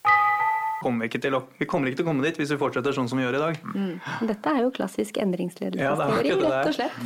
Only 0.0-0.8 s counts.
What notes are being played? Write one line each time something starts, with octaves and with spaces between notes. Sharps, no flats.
G#5 D#6 B6
A5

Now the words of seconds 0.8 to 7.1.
kommer vi ikke til å vi kommer ikke til å komme dit hvis vi fortsetter sånn som vi gjør i dag. Mm. Dette er jo klassisk endringsledelsesteori, ja, rett og slett.